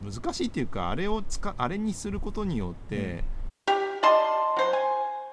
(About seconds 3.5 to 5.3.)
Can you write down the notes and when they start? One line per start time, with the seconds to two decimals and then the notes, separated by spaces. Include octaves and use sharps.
3.67 G4
4.03 D5 D#5 A5 C6
4.57 F#3 C5
4.73 G#5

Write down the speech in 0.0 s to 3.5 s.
難しいっていうかあれを使あれにすることによって、